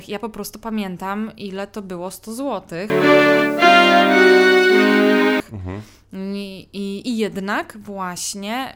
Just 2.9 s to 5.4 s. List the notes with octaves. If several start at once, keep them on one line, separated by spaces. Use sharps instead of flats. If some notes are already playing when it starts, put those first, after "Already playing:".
Already playing: D3 F#3 A3
D4 D5
G3 C4 D#4 F4 F5
F#4 F#5
G#3 C4 D#4